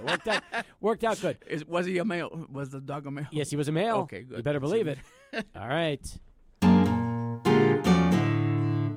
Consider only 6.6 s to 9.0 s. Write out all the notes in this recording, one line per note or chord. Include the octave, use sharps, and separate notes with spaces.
F#2 G#3 A#3 D4 G#5 A5
A#2
A#2 D3 G#3 F4 G4 G#4
E2 F3 A3 C#4 F#4 D5
A2 D3 E4 D#5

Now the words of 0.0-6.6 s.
Worked out worked out good. Is, was he a male? Was the dog a male? Yes, he was a male. Okay, good. You better believe it. All right.